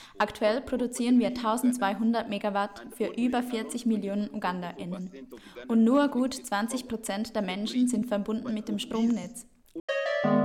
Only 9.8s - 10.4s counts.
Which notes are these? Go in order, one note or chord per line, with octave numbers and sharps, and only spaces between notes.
C#5 D#5
D5 E5
D#3 G#3 B3